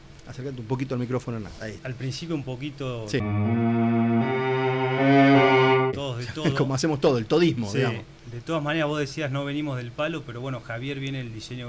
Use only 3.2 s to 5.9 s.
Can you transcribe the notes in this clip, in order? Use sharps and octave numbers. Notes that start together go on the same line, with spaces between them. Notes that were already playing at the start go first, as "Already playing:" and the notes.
Already playing: G#2
A#2
C3
C#3
C3